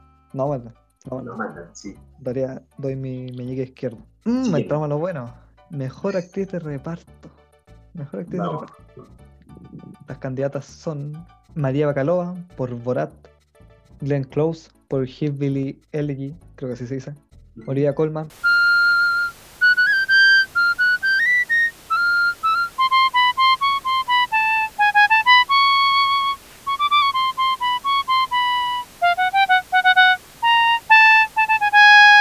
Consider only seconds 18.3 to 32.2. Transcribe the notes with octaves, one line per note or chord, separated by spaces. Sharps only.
F6
F#6
F#6
G#6
G6
G6
F6
F#6
G6
A#6
B6
A#6
E6
F6
E6
F6
C6
C6
B5
C6
C#6
C6
B5
A5
G#5
G#5
A5
B5
C#6
C#6
D6
D6
C#6
C6
C6
B5
C#6
C6
B5
F5
F#5
G5
F#5
F#5
F#5
F#5
A#5
A5
A5
A5
G#5
G#5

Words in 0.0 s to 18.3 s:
Nomadland. Nomadland. Sí. Daría, doy mi meñique izquierdo. Mm, Sí. entramos a lo bueno. Mejor actriz de reparto. Mejor actriz de reparto. Las candidatas son María Bacalova por Borat, Glenn Close por Hillbilly Elegy, creo que así se dice, Olivia Colman